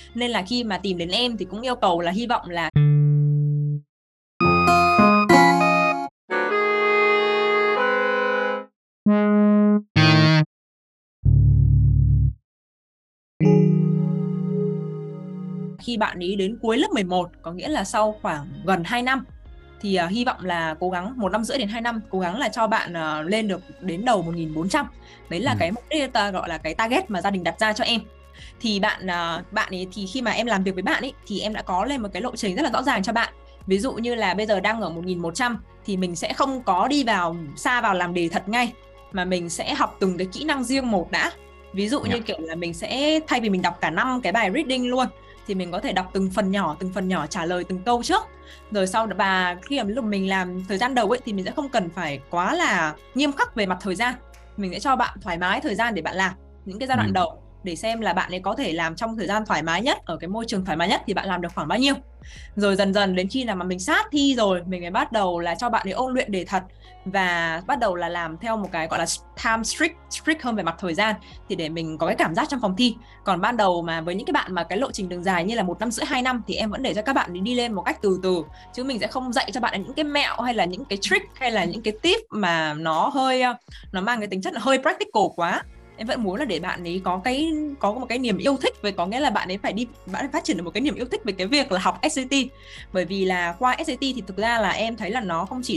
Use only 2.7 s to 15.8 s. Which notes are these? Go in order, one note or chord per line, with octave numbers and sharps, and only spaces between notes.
D3
F2 F3 D#6
F4
G#3
F3 C#4 F4 B5
D#5
F#3 A3 C4 D4 F4 B4
D#3 A3 F#4 G#4
G#3 C4 B4
G#3
A2 D#3
C2 G#2 C#3
D#3 F#3 G#4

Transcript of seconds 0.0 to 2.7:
nên là khi mà tìm đến em thì cũng yêu cầu là hy vọng là